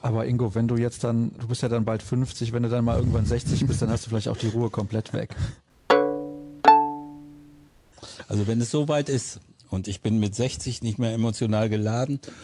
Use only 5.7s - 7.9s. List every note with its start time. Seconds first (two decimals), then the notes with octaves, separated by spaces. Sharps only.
5.90 D3 B4 C#5
6.65 D3 A5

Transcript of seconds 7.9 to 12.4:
Also wenn es soweit ist und ich bin mit 60 nicht mehr emotional geladen